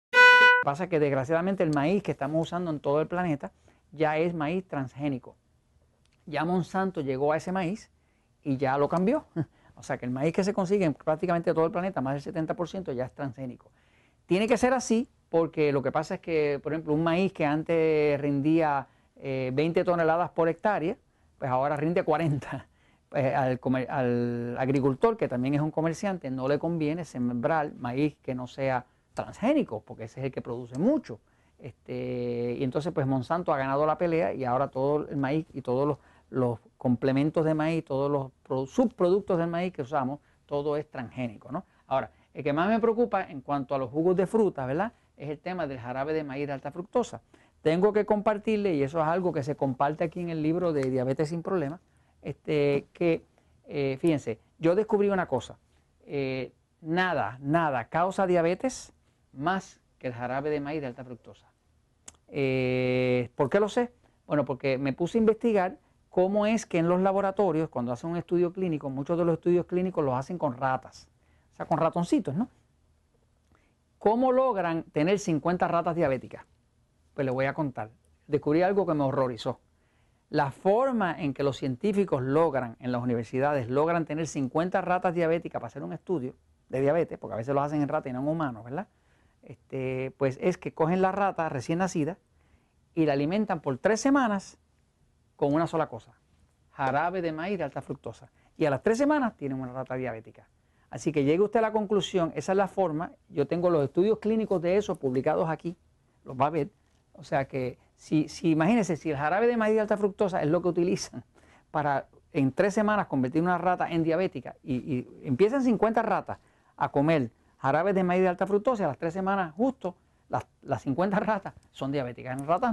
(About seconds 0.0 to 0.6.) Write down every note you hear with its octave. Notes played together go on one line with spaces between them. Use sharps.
B4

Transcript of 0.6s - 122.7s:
pasa es que desgraciadamente el maíz que estamos usando en todo el planeta ya es maíz transgénico. Ya Monsanto llegó a ese maíz y ya lo cambió. O sea que el maíz que se consigue en prácticamente todo el planeta, más del 70%, ya es transgénico. Tiene que ser así porque lo que pasa es que, por ejemplo, un maíz que antes rindía 20 eh, toneladas por hectárea, pues ahora rinde 40. Eh, al, agricultor, que también es un comerciante, no le conviene sembrar maíz que no sea transgénico, porque ese es el que produce mucho. Este, y entonces pues Monsanto ha ganado la pelea y ahora todo el maíz y todos los, complementos de maíz, todos los subproductos del maíz que usamos, todo es transgénico. ¿no? Ahora, el que más me preocupa en cuanto a los jugos de fruta, ¿verdad? Es el tema del jarabe de maíz de alta fructosa. Tengo que compartirle, y eso es algo que se comparte aquí en el libro de Diabetes sin Problemas, este, que, eh, fíjense, yo descubrí una cosa, eh, nada, nada causa diabetes más que el jarabe de maíz de alta fructosa. Eh, ¿Por qué lo sé? Bueno, porque me puse a investigar cómo es que en los laboratorios, cuando hacen un estudio clínico, muchos de los estudios clínicos los hacen con ratas, o sea, con ratoncitos, ¿no? ¿Cómo logran tener 50 ratas diabéticas? Pues les voy a contar. Descubrí algo que me horrorizó. La forma en que los científicos logran, en las universidades, logran tener 50 ratas diabéticas para hacer un estudio de diabetes, porque a veces lo hacen en ratas y no en humanos, ¿verdad? Este, pues es que cogen la rata recién nacida y la alimentan por tres semanas con una sola cosa, jarabe de maíz de alta fructosa. Y a las tres semanas tienen una rata diabética. Así que llegue usted a la conclusión, esa es la forma, yo tengo los estudios clínicos de eso publicados aquí, los va a ver, o sea que si, imagínense, si el jarabe de maíz de alta fructosa es lo que utilizan para en tres semanas convertir una rata en diabética y, empiezan 50 ratas a comer jarabe de maíz de alta fructosa a las tres semanas justo las, las 50 ratas son diabéticas. En ratas